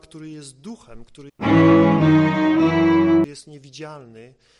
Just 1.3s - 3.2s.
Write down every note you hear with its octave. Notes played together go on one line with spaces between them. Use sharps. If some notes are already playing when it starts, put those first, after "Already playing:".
G#2 E3 C#4
F#2 D#3 D#4
F#2 E3 E4